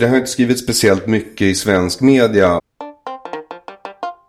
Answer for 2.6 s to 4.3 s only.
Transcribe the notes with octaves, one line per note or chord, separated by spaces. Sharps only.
D4
C4
F3
D#3
F3
G3
G3
F4